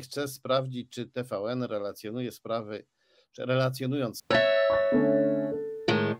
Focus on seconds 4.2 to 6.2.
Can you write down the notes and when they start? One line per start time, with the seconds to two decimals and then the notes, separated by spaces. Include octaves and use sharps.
4.30 C#5 E5 E6 F#6 A6
4.70 C#6 A6
4.92 D3 A3 C#4
5.51 A4
5.88 A2 D#3 G#3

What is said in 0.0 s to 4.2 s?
chce sprawdzić, czy TVN relacjonuje sprawy, czy relacjonując